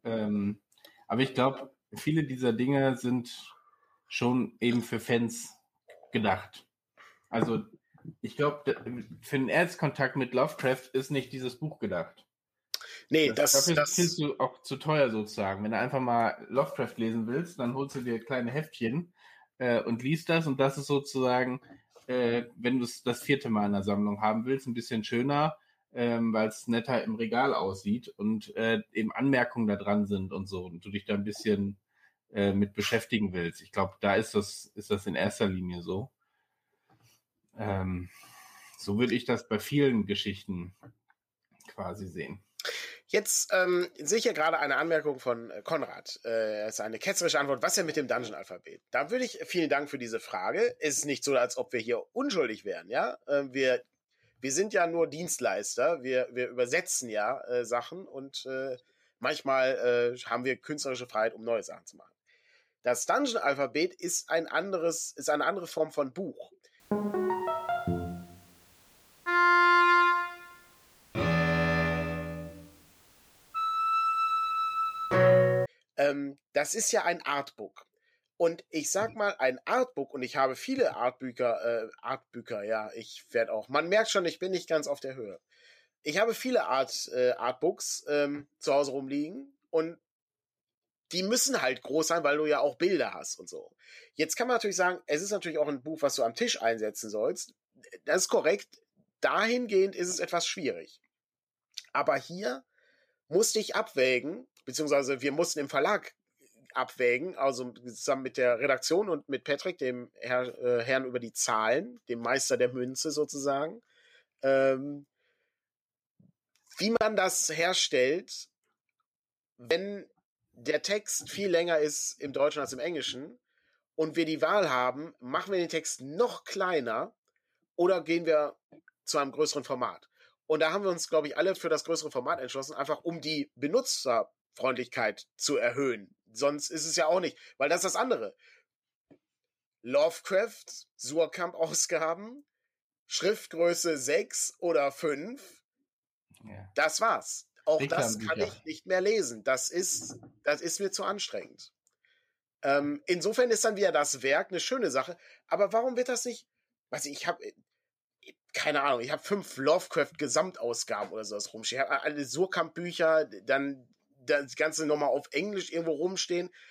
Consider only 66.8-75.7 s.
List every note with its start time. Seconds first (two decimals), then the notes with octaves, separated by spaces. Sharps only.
66.91 G#3
67.14 F#4
67.30 A#5
67.47 E5
67.69 F5
67.87 F2
69.27 F4
71.14 E2 D4
73.54 E6
75.11 B2 F#3 C#5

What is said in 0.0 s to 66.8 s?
Ähm, aber ich glaube, viele dieser Dinge sind schon eben für Fans gedacht. Also, ich glaube, für einen Erzkontakt mit Lovecraft ist nicht dieses Buch gedacht. Nee, das, das dafür das ist du auch zu teuer sozusagen. Wenn du einfach mal Lovecraft lesen willst, dann holst du dir kleine Heftchen äh, und liest das und das ist sozusagen, äh, wenn du es das vierte Mal in der Sammlung haben willst, ein bisschen schöner, ähm, weil es netter im Regal aussieht und äh, eben Anmerkungen da dran sind und so und du dich da ein bisschen äh, mit beschäftigen willst. Ich glaube, da ist das, ist das in erster Linie so. Ähm, so würde ich das bei vielen Geschichten quasi sehen. Jetzt ähm, sehe ich ja gerade eine Anmerkung von äh, Konrad. Äh, ist eine ketzerische Antwort. Was ja mit dem Dungeon-Alphabet? Da würde ich, vielen Dank für diese Frage. Es ist nicht so, als ob wir hier unschuldig wären, ja? Äh, wir wir sind ja nur Dienstleister, wir, wir übersetzen ja äh, Sachen und äh, manchmal äh, haben wir künstlerische Freiheit, um neue Sachen zu machen. Das Dungeon-Alphabet ist ein anderes, ist eine andere Form von Buch.